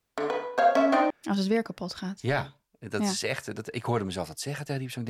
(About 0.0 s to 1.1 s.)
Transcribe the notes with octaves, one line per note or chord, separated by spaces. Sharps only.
D3
B4
C5 C#5 F5
C#4 E5
C4 D4 D#4